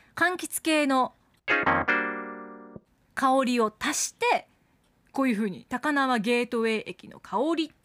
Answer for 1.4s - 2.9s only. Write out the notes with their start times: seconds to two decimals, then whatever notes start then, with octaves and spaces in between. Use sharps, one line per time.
1.48 C#4 D#4 F4 G#4 C5 C#5
1.66 F2 D#3 F3 A#3 C4 C#4
1.88 G3 A#3 D4 F#4 C5